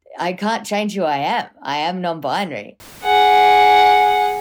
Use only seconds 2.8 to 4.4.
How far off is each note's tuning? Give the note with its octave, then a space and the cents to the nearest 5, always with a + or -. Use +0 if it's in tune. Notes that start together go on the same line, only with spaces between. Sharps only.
G#4 +0 F#5 -5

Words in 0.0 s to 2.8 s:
I can't change who I am. I am non-binary.